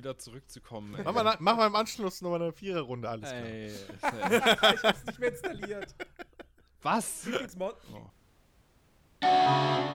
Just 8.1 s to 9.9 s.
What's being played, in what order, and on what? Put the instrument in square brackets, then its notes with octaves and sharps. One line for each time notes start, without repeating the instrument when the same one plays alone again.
[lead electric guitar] D4 F#4 [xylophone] F#5
[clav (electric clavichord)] C#3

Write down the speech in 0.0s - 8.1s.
wieder zurückzukommen. Mach mal, mach mal im Anschluss nochmal eine Viererrunde, alles klar. Ey, ich hab's nicht mehr installiert. Was? Lieblingsmon oh.